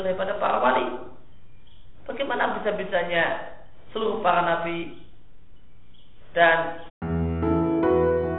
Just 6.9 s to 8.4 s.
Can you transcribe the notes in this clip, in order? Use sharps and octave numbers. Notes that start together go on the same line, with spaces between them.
E2
C#3 E3 E4 A4
E2 F#4 B4
E3